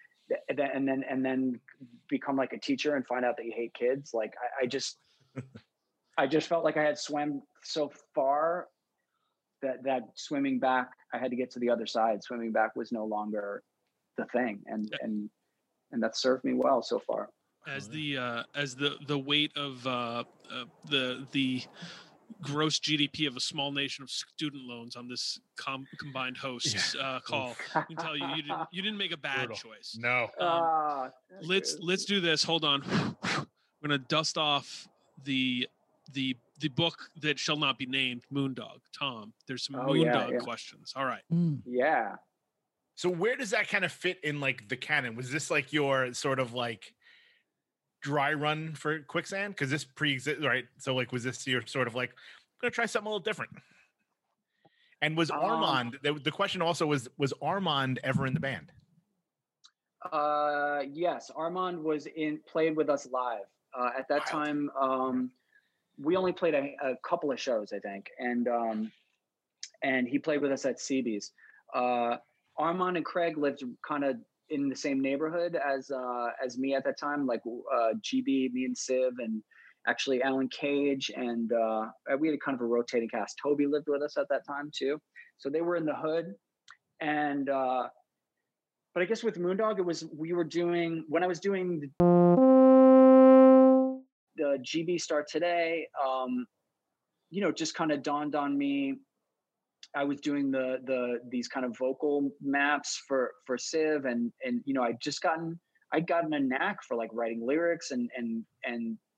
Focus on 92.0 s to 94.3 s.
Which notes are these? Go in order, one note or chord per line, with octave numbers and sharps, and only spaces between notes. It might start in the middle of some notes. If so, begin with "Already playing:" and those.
Already playing: F3
C4